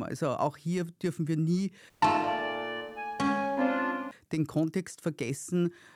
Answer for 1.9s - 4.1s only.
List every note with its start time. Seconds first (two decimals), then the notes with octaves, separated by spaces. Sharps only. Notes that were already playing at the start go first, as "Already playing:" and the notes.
2.02 F#2 B2 G#3 A3 D#4 F4 G#4 A5
2.24 A#2 D5 F5
2.97 G#5
3.20 G#3 C#4 C#5 G#5
3.57 C4 D4 F4 C5 D5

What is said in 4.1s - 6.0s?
den Kontext vergessen,